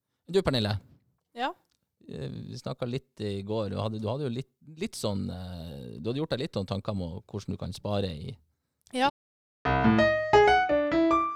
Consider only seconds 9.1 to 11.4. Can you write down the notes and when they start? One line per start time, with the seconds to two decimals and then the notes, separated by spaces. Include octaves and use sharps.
9.65 C2
9.84 A2
9.98 D#5
10.33 G#4
10.48 F#5
10.69 D4
10.92 E4
11.11 D6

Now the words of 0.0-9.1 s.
Du Pernille, Ja. eh, vi snakka litt i går, og hadde, du hadde jo litt, litt sånn eh, Du hadde gjort deg litt sånn tanker om hvordan du kan spare i, Ja.